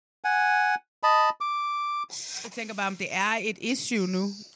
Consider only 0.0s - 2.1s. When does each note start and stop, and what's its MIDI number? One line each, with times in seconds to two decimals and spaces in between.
0.24 0.75 78
0.24 0.75 80
1.03 1.30 75
1.03 1.30 81
1.03 1.30 83
1.41 2.03 86